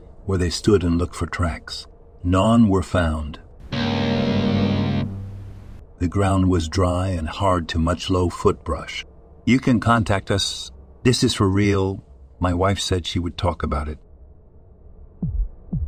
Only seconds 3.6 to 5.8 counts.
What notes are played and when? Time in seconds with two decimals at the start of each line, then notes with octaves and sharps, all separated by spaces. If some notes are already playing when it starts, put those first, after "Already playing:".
3.73 C#2 G2 A#3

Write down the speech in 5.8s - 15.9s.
The ground was dry and hard to much low footbrush. You can contact us. This is for real. My wife said she would talk about it.